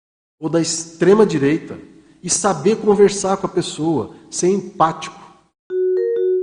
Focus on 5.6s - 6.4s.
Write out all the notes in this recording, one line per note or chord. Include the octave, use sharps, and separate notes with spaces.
F#4
A#4
F#4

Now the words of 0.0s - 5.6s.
ou da extrema direita e saber conversar com a pessoa, ser empático,